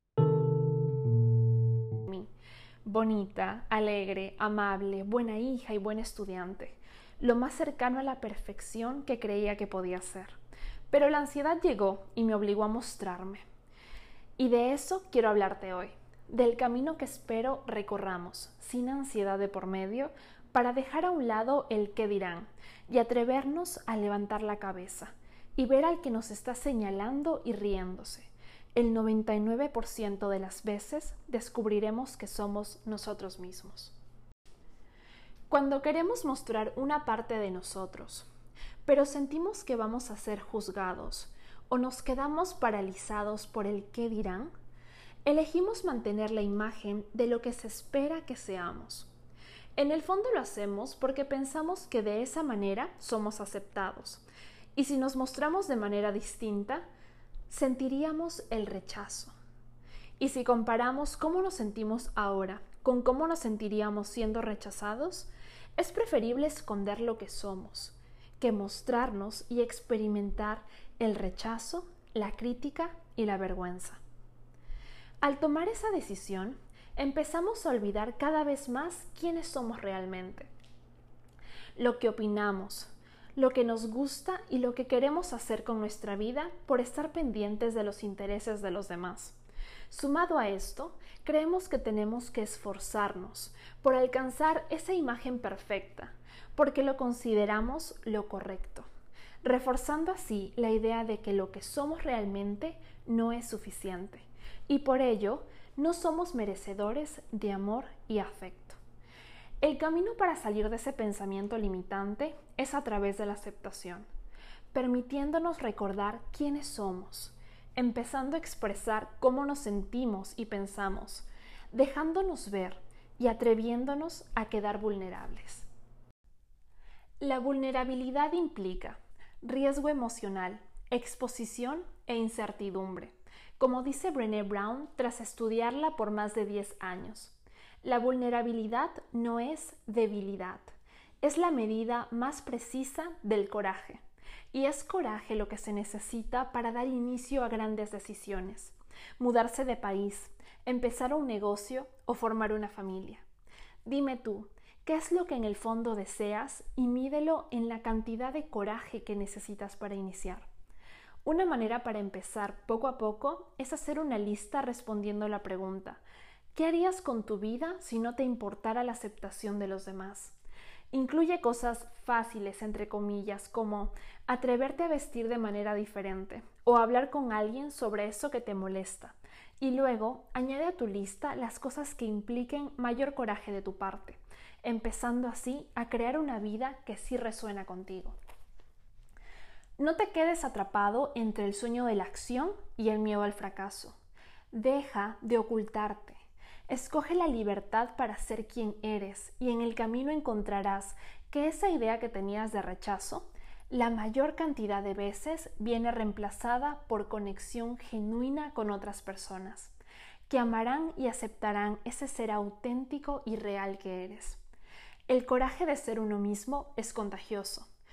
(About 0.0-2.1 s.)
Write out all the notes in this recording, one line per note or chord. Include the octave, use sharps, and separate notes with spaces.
C3 D#3 A4
A#2
A2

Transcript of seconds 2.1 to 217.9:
mí. Bonita, alegre, amable, buena hija y buen estudiante lo más cercano a la perfección que creía que podía ser. Pero la ansiedad llegó y me obligó a mostrarme. Y de eso quiero hablarte hoy, del camino que espero recorramos, sin ansiedad de por medio, para dejar a un lado el qué dirán y atrevernos a levantar la cabeza y ver al que nos está señalando y riéndose. El 99% de las veces descubriremos que somos nosotros mismos. Cuando queremos mostrar una parte de nosotros, pero sentimos que vamos a ser juzgados o nos quedamos paralizados por el qué dirán, elegimos mantener la imagen de lo que se espera que seamos. En el fondo lo hacemos porque pensamos que de esa manera somos aceptados. Y si nos mostramos de manera distinta, sentiríamos el rechazo. Y si comparamos cómo nos sentimos ahora con cómo nos sentiríamos siendo rechazados, es preferible esconder lo que somos que mostrarnos y experimentar el rechazo, la crítica y la vergüenza. Al tomar esa decisión, empezamos a olvidar cada vez más quiénes somos realmente. Lo que opinamos, lo que nos gusta y lo que queremos hacer con nuestra vida por estar pendientes de los intereses de los demás. Sumado a esto, creemos que tenemos que esforzarnos por alcanzar esa imagen perfecta, porque lo consideramos lo correcto, reforzando así la idea de que lo que somos realmente no es suficiente, y por ello no somos merecedores de amor y afecto. El camino para salir de ese pensamiento limitante es a través de la aceptación, permitiéndonos recordar quiénes somos, empezando a expresar cómo nos sentimos y pensamos, dejándonos ver y atreviéndonos a quedar vulnerables. La vulnerabilidad implica riesgo emocional, exposición e incertidumbre, como dice Brené Brown tras estudiarla por más de 10 años. La vulnerabilidad no es debilidad, es la medida más precisa del coraje. Y es coraje lo que se necesita para dar inicio a grandes decisiones, mudarse de país, empezar un negocio o formar una familia. Dime tú, ¿qué es lo que en el fondo deseas y mídelo en la cantidad de coraje que necesitas para iniciar? Una manera para empezar poco a poco es hacer una lista respondiendo la pregunta ¿Qué harías con tu vida si no te importara la aceptación de los demás? Incluye cosas fáciles, entre comillas, como atreverte a vestir de manera diferente o hablar con alguien sobre eso que te molesta. Y luego añade a tu lista las cosas que impliquen mayor coraje de tu parte, empezando así a crear una vida que sí resuena contigo. No te quedes atrapado entre el sueño de la acción y el miedo al fracaso. Deja de ocultarte Escoge la libertad para ser quien eres y en el camino encontrarás que esa idea que tenías de rechazo, la mayor cantidad de veces viene reemplazada por conexión genuina con otras personas, que amarán y aceptarán ese ser auténtico y real que eres. El coraje de ser uno mismo es contagioso,